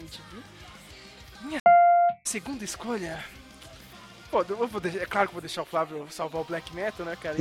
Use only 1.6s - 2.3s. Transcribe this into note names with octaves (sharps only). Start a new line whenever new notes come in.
F5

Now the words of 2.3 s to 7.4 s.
segunda escolha. Pô, eu vou deixar, é claro que eu vou deixar o Flávio salvar o black metal, né, cara?